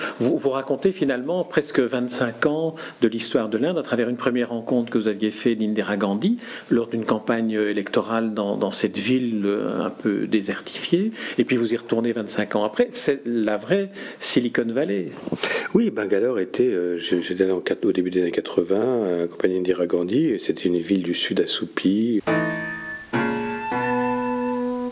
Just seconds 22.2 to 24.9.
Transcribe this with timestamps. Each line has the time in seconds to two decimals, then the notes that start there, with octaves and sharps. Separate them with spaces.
22.27 E3 A3 D#4 A6
23.13 A#2 C#3 G#3 A5
23.72 B2 B3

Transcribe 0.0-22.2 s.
vous, vous racontez finalement presque 25 ans de l'histoire de l'Inde à travers une première rencontre que vous aviez fait d'Indira Gandhi lors d'une campagne électorale dans, cette ville euh, un peu désertifiée, et puis vous y retournez 25 ans après. C'est la vraie Silicon Valley. Oui, Bangalore était, euh, j'étais au début des années 80, accompagné d'Indira Gandhi, et c'était une ville du sud assoupie,